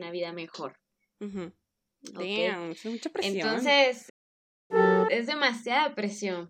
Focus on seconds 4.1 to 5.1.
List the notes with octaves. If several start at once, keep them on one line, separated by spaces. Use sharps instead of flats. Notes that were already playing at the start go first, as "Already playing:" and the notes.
F#3 G4 A4 A#4